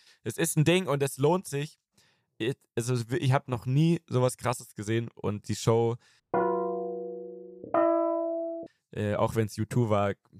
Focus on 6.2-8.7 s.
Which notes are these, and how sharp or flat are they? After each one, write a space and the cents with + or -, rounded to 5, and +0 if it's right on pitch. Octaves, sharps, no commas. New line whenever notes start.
F#3 +0 F4 -20 B4 -30
E4 +15 D#5 -35